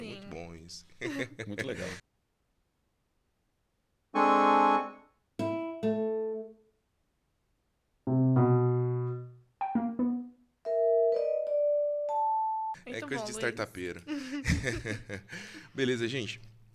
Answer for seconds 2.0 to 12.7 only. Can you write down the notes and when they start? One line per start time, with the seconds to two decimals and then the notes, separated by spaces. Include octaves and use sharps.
4.15 G#3 C4 D4 A4 G#5 C#6
5.39 E4
5.83 A3
8.07 C3
8.36 B2
9.61 G5
9.75 A#3
9.99 B3
10.65 A#4 E5
11.12 B4 D5 D#5
11.47 D5
12.09 A5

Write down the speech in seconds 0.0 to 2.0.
É Sim. muito bom isso. Muito legal.